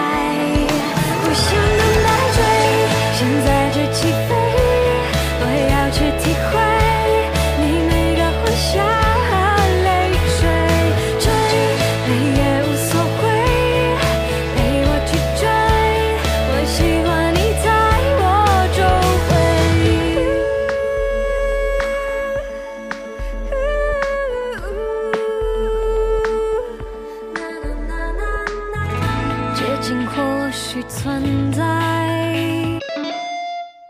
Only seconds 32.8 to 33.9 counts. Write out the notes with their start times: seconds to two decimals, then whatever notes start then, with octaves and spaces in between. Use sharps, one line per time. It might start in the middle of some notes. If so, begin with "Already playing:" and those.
32.81 C#5
32.89 E5
32.96 D4
33.04 E4
33.11 F5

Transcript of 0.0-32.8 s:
不想等待追，现在就起飞，或许存在，